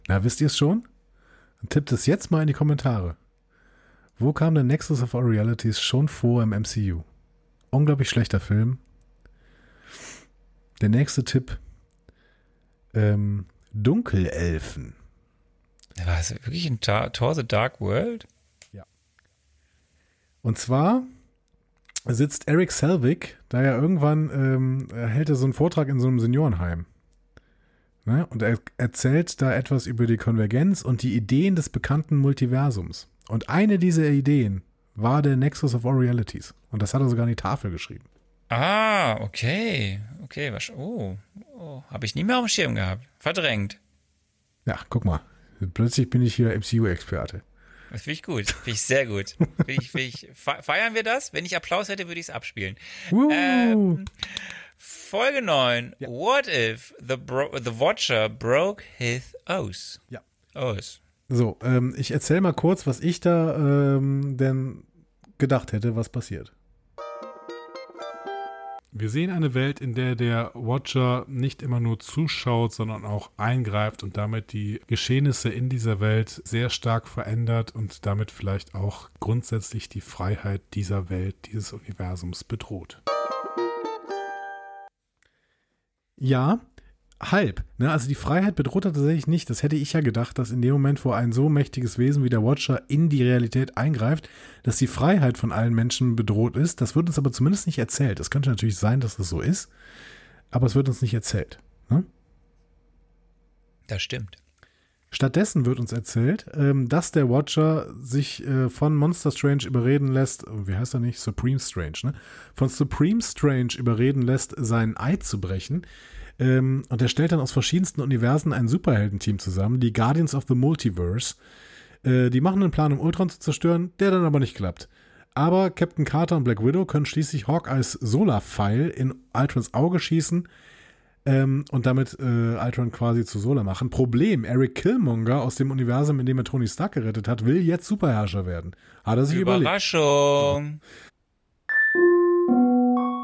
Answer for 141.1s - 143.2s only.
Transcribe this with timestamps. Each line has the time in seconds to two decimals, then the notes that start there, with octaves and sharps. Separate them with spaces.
141.69 A6
141.95 F4
142.48 B3
142.97 C#6